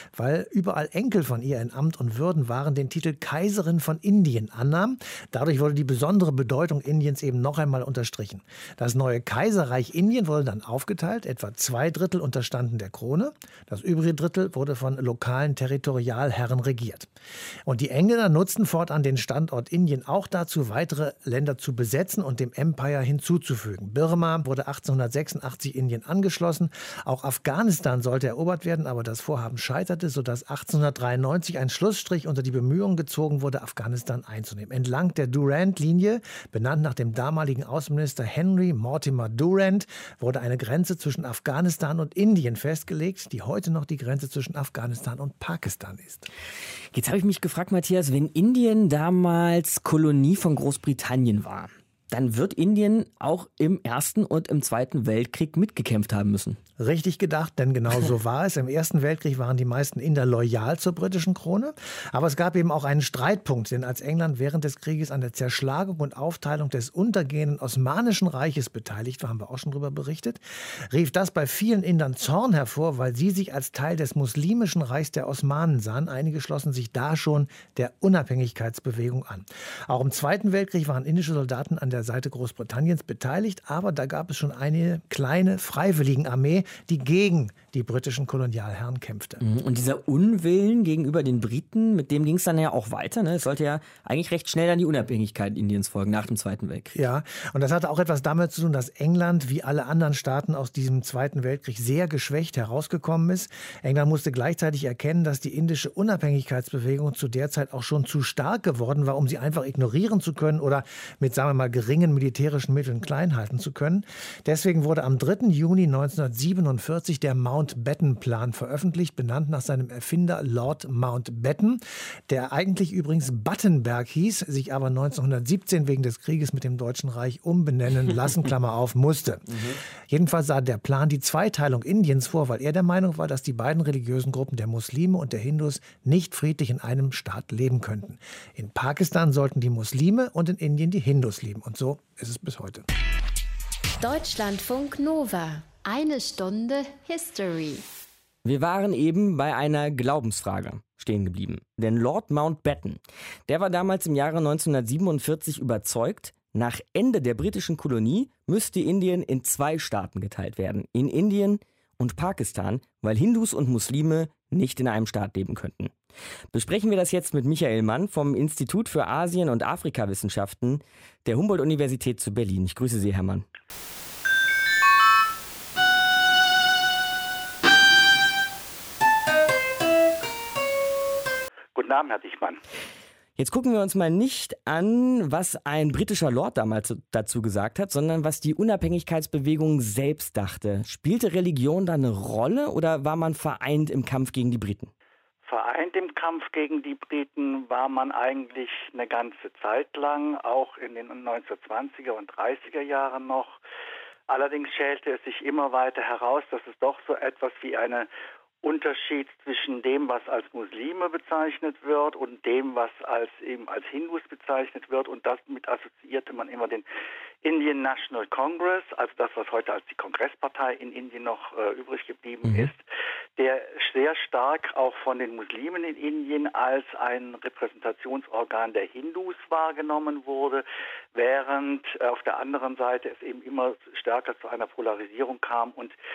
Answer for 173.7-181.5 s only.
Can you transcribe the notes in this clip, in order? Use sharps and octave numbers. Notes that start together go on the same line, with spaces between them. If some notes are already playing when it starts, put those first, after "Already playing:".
G6
C#7
A6
C#6
E6
F#5
G5
A5
D#4
C5
E4
A#4
C#5
C5